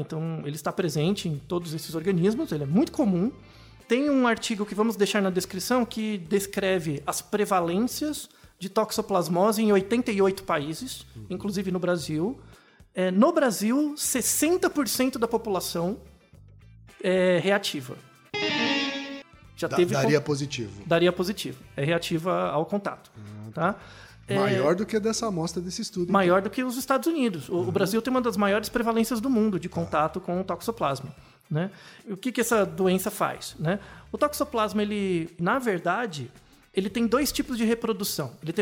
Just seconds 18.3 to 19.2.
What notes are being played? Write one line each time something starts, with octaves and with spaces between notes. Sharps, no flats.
G#4
D#4
D4
A#3
C#4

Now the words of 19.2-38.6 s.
Já Da- teve daria positivo. daria positivo. É reativa ao contato. Tá? É, Maior do que dessa amostra desse estudo. maior do que os Estados Unidos. O, o Brasil tem uma das maiores prevalências do mundo de contato com o toxoplasma. Né? O que, que essa doença faz? Né? O toxoplasma, ele, na verdade, ele tem dois tipos de reprodução. Ele tem